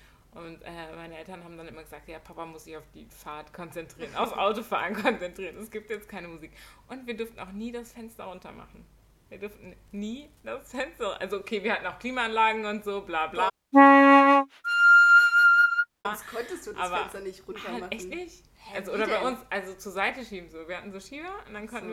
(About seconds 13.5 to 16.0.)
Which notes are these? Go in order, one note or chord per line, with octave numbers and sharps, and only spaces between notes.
C#4
F6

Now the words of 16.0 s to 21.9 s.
Bei uns konntest du das Fenster nicht runter machen. Echt nicht? Hä, also, oder bei uns, also zur Seite schieben so. Wir hatten so Schieber und dann konnten so.